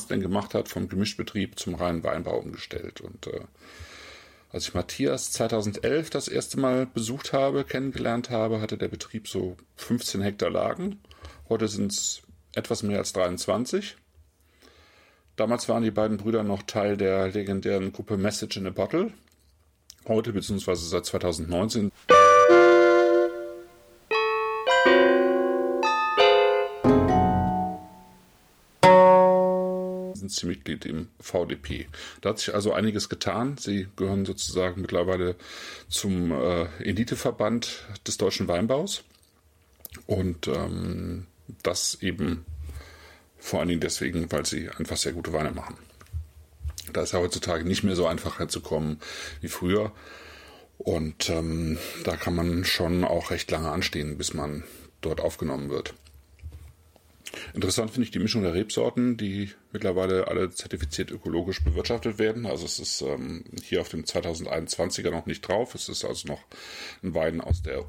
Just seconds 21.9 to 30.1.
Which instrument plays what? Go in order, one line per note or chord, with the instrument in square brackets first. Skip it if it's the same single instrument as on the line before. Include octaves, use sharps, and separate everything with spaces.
[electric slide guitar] B4 D5 [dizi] D6
[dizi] F4
[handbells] A4 A5 C#6
C5 F5 B5 G6
C4 F4 F#4 B4 C#5
A5 D#6 A6
G#4 B4 C5 F5 A5
[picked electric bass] F#1 F2 B2 [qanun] A3 D#4 [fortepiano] C4 G#4
[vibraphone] F#3 F#5 A5 [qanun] F#4
[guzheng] F#3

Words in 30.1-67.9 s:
sind sie Mitglied im VDP. Da hat sich also einiges getan. Sie gehören sozusagen mittlerweile zum äh, Eliteverband des deutschen Weinbaus. Und ähm, das eben vor allen Dingen deswegen, weil sie einfach sehr gute Weine machen. Da ist ja heutzutage nicht mehr so einfach herzukommen wie früher. Und ähm, da kann man schon auch recht lange anstehen, bis man dort aufgenommen wird. Interessant finde ich die Mischung der Rebsorten, die mittlerweile alle zertifiziert ökologisch bewirtschaftet werden. Also es ist ähm, hier auf dem 2021er noch nicht drauf. Es ist also noch ein Wein aus der